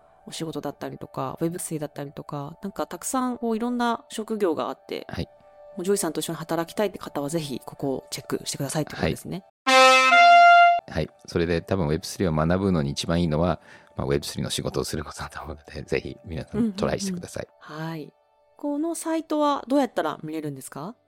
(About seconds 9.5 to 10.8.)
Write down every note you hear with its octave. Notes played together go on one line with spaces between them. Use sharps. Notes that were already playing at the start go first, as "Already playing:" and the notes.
C4
F5